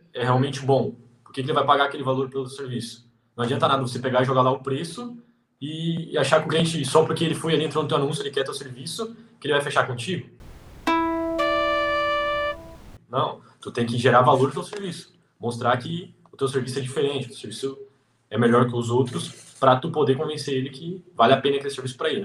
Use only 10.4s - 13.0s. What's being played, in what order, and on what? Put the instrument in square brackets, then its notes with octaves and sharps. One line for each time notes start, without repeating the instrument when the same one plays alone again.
[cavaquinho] E4
[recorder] D5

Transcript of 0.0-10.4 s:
é realmente bom, por que, que ele vai pagar aquele valor pelo serviço. Não adianta nada você pegar e jogar lá o preço e, achar que o cliente, só porque ele foi ali, entrou no teu anúncio, ele quer teu serviço, que ele vai fechar contigo.